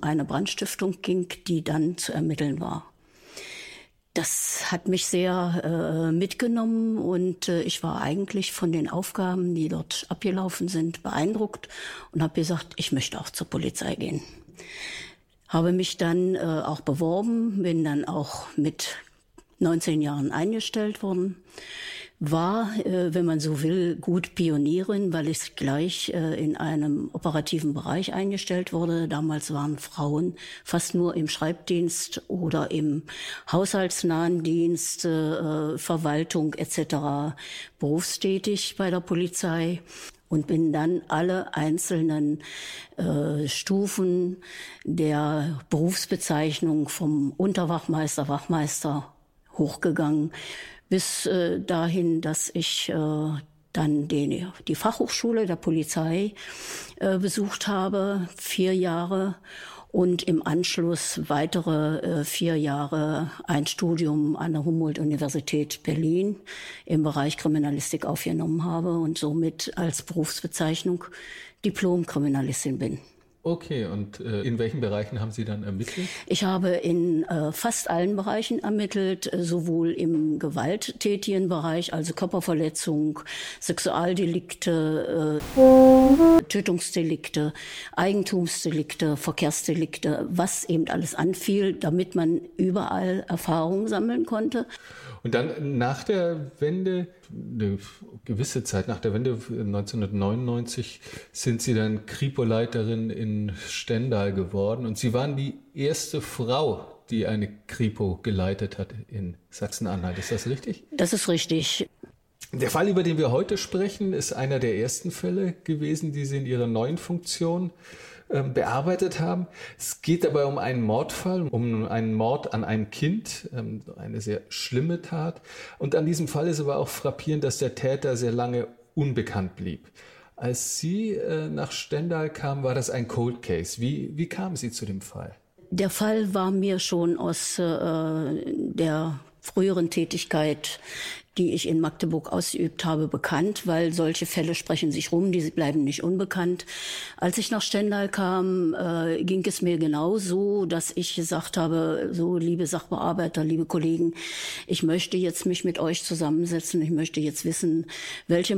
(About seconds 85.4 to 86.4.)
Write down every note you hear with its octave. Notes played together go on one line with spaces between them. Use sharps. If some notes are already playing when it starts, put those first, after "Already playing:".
C4 C5
C#4
E4